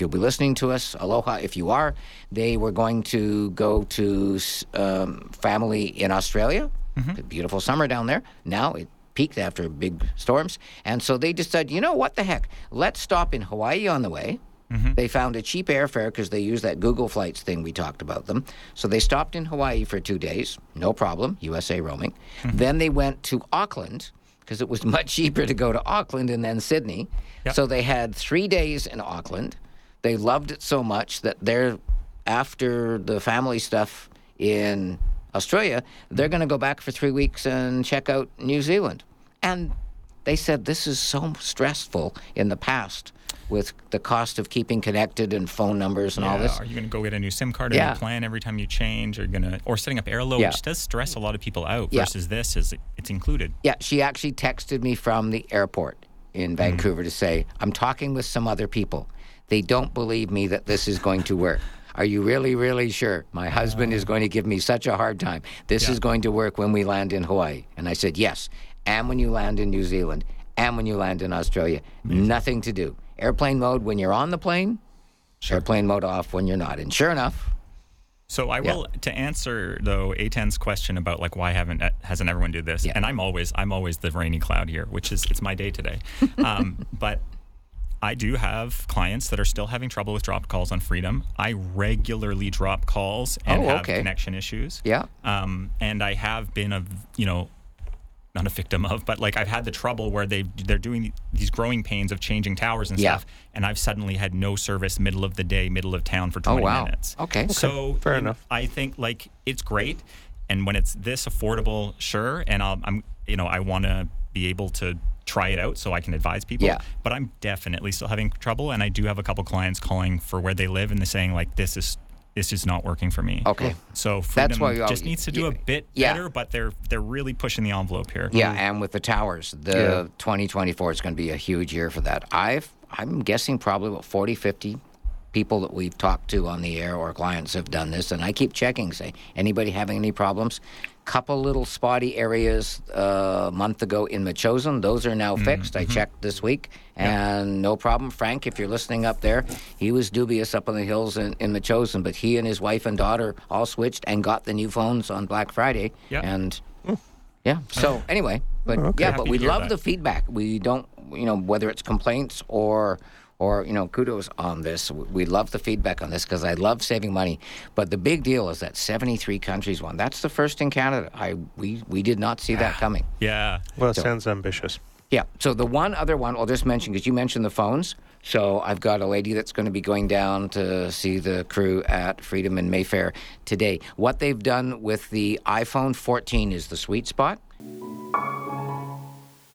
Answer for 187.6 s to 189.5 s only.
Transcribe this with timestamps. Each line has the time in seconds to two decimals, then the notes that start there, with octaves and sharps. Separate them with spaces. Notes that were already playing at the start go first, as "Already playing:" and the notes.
Already playing: B2 A3 D4
187.81 B2 A3 D4 B5
188.14 C#3 G#3 C#4 C#6
188.46 C#3 G#3 C#4 G#5
188.58 A5
188.68 B5